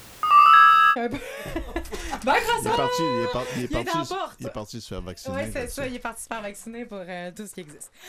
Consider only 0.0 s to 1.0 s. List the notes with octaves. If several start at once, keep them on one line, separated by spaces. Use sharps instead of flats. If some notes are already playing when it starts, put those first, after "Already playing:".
D#6
D6
D#6
E6
G#6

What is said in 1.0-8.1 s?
un peu. ben, Il François! est parti, il est, par- il est Il parti, il est parti se faire vacciner. Oui, c'est ça. Il est parti se faire vacciner pour euh, tout ce qui existe.